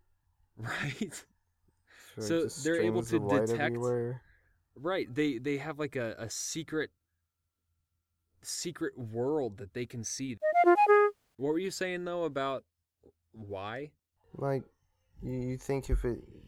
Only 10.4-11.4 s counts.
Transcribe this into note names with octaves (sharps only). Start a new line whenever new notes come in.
D#5
F5
F4
G#5
G#4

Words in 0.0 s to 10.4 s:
Right? Sure, So they're able to detect- everywhere. Right. They they have like a, a secret secret world that they can see.